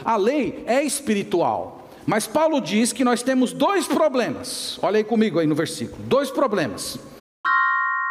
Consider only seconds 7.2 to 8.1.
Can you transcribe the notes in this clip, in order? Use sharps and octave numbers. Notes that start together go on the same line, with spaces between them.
C6 C#6 E6 F6 G6 A#6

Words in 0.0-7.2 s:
A lei é espiritual. Mas Paulo diz que nós temos dois problemas. Olha aí comigo aí no versículo. Dois problemas.